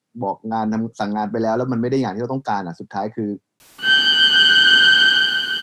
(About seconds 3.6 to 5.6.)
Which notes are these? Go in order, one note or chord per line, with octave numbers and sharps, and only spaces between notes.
F#6 G6